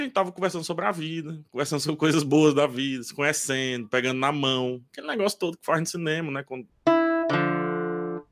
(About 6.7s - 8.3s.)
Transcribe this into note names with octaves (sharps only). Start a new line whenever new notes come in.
E4
D3 F3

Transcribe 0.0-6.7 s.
gente tava conversando sobre a vida, conversando sobre coisas boas da vida, se conhecendo, pegando na mão, aquele negócio todo que faz no cinema, né? Quando